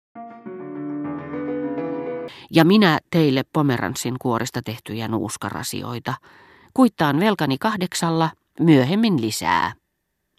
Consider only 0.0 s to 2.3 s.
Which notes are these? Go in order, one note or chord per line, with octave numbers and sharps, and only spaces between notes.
A#3
A#3
F#3
D3
D3
D3
E2
D3
B3
B3
C#3
E3
C#3
B3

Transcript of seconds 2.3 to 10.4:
ja minä teille Pomeranssin kuoresta tehtyjä nuuskarasioita. Kuittaan velkani kahdeksalla, myöhemmin lisää.